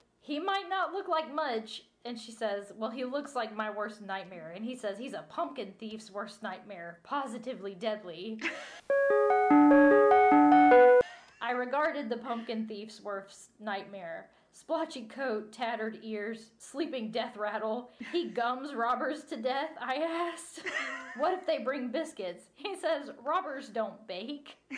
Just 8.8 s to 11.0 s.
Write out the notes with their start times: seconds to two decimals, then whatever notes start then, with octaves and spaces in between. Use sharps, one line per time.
8.90 C#5
9.10 G#4
9.30 F#5
9.50 D4
9.71 C#5
9.91 G#4
10.11 F#5
10.31 D4
10.52 F#5
10.71 B4